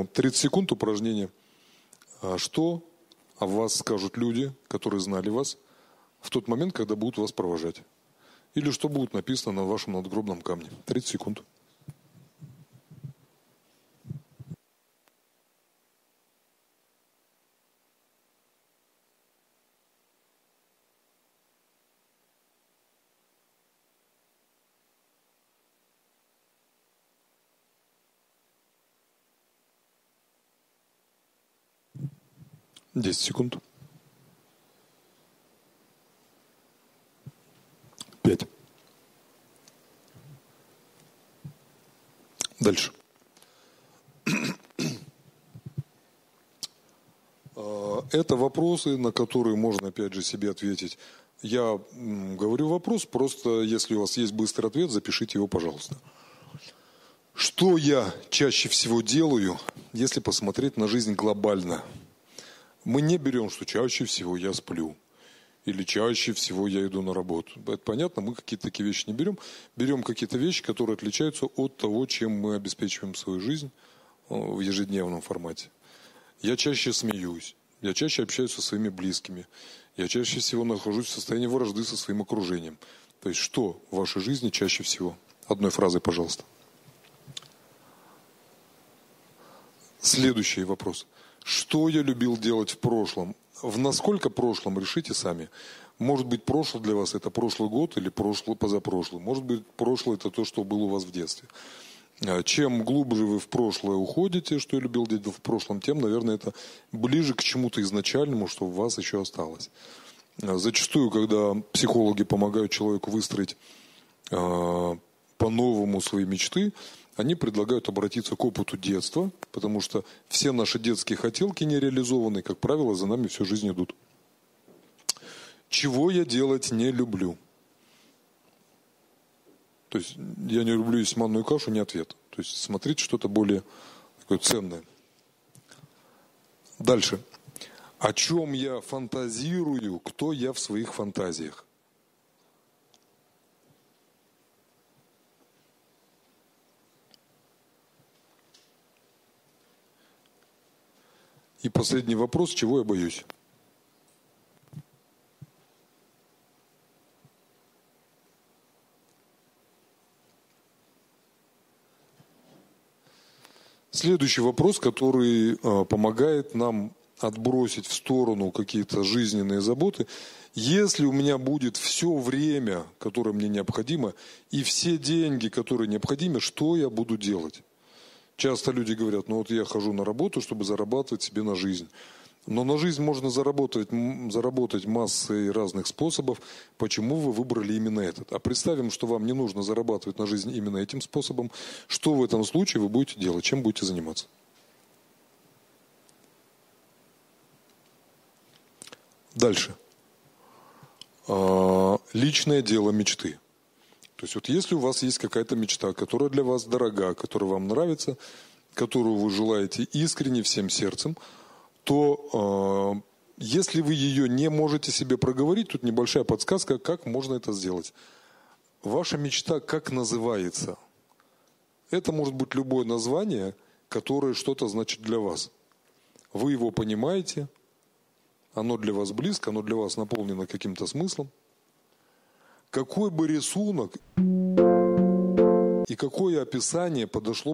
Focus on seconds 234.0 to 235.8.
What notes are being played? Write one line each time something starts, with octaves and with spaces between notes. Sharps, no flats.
F#3
A#3 F4 A4 C5
F#3
A#3 F4 A4 C5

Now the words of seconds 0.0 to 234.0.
30 секунд упражнения. А что о вас скажут люди, которые знали вас, в тот момент, когда будут вас провожать? Или что будет написано на вашем надгробном камне? 30 секунд. Десять секунд. Пять. Дальше. А, это вопросы, на которые можно опять же себе ответить. Я говорю вопрос, просто если у вас есть быстрый ответ, запишите его, пожалуйста. Что я чаще всего делаю, если посмотреть на жизнь глобально? Мы не берем, что чаще всего я сплю или чаще всего я иду на работу. Это понятно, мы какие-то такие вещи не берем. Берем какие-то вещи, которые отличаются от того, чем мы обеспечиваем свою жизнь э, в ежедневном формате. Я чаще смеюсь, я чаще общаюсь со своими близкими, я чаще всего нахожусь в состоянии вражды со своим окружением. То есть что в вашей жизни чаще всего? Одной фразой, пожалуйста. Следующий вопрос. Что я любил делать в прошлом? В насколько прошлом решите сами. Может быть, прошлое для вас это прошлый год или прошлый, позапрошлый. Может быть, прошлое это то, что было у вас в детстве. А чем глубже вы в прошлое уходите, что я любил делать в прошлом, тем, наверное, это ближе к чему-то изначальному, что у вас еще осталось. А зачастую, когда психологи помогают человеку выстроить э, по-новому свои мечты, они предлагают обратиться к опыту детства, потому что все наши детские хотелки нереализованные, как правило, за нами всю жизнь идут. Чего я делать не люблю? То есть я не люблю есть манную кашу, не ответ. То есть смотреть что-то более такое ценное. Дальше. О чем я фантазирую, кто я в своих фантазиях? И последний вопрос, чего я боюсь? Следующий вопрос, который э, помогает нам отбросить в сторону какие-то жизненные заботы. Если у меня будет все время, которое мне необходимо, и все деньги, которые необходимы, что я буду делать? Часто люди говорят, ну вот я хожу на работу, чтобы зарабатывать себе на жизнь. Но на жизнь можно заработать, заработать массой разных способов. Почему вы выбрали именно этот? А представим, что вам не нужно зарабатывать на жизнь именно этим способом. Что в этом случае вы будете делать? Чем будете заниматься? Дальше. А, личное дело мечты. То есть вот если у вас есть какая-то мечта, которая для вас дорога, которая вам нравится, которую вы желаете искренне всем сердцем, то э, если вы ее не можете себе проговорить, тут небольшая подсказка, как можно это сделать. Ваша мечта как называется? Это может быть любое название, которое что-то значит для вас. Вы его понимаете, оно для вас близко, оно для вас наполнено каким-то смыслом– какой бы рисунок